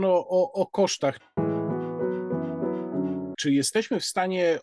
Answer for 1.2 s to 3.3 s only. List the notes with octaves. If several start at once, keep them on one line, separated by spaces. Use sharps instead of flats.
A2 E3 G#3
E3 B3 F#4
F#3 B3 F#4 B4
F#2 E3 B3
F#3 B3 E4 B4
F#2 D3 F#3 C#4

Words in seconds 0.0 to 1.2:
o, o, o kosztach,